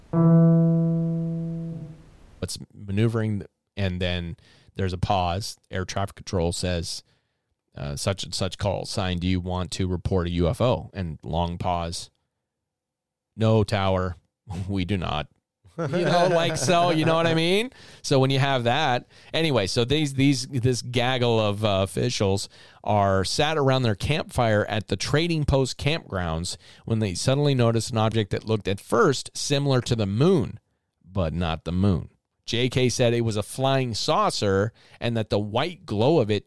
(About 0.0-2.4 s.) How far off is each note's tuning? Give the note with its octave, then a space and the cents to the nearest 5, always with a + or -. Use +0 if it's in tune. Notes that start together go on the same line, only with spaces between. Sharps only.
E3 +5